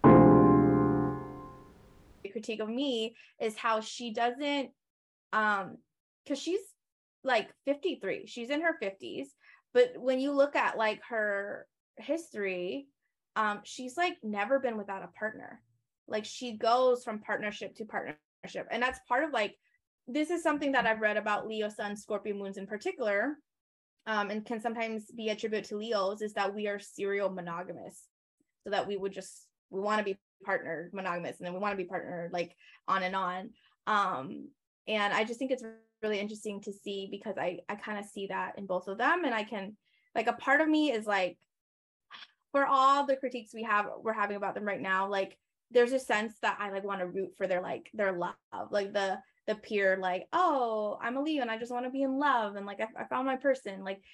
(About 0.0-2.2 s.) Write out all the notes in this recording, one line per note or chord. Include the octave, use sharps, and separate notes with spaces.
D2 C3 F3 G#3 C6